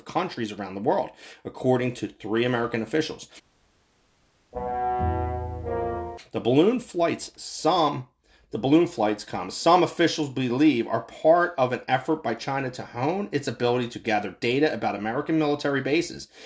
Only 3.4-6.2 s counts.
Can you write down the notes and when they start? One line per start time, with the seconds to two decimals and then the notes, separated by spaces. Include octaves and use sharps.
4.55 C#2 B2 G3
4.99 A1 E2
5.65 F2 A#3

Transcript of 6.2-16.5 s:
The balloon flights some the balloon flights come, some officials believe are part of an effort by China to hone its ability to gather data about American military bases